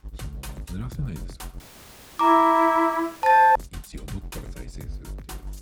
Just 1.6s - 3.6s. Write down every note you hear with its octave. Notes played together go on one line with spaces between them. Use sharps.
E4 A#5 D6
C5 A5 A6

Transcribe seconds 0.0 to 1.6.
ずらせないんですよ。